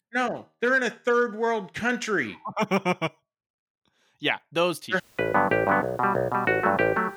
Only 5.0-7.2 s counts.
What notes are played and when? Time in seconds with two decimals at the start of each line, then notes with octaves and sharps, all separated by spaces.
5.19 A1 B4
5.34 G2 D3 F#3 B3
5.51 A1 G4
5.67 G2 D3 F#3 B3
5.83 B1
5.99 B2 G3
6.15 B1
6.32 B2 G3
6.47 A1 F#4
6.63 G2 F#3 A3
6.79 A1 G4
6.96 F#3 A3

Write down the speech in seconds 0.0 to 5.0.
No, they're in a third world country. Yeah, those t-shirts.